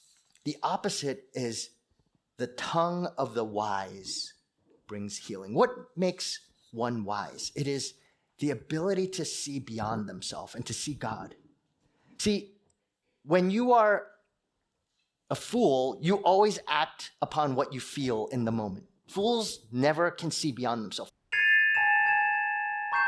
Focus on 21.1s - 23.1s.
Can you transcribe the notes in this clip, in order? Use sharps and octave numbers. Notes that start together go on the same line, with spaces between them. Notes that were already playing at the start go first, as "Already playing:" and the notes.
G#6 A6 C7 C#7 D#7 F7
G#5 A5 A6 E7
G#5 G#6 E7
A#5 C#6 G6 C7 E7